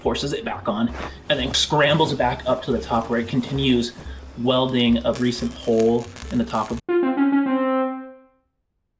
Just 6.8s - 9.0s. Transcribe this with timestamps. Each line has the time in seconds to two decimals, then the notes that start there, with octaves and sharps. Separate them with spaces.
6.89 F4
7.03 C4
7.17 C#4
7.32 C#4
7.46 C4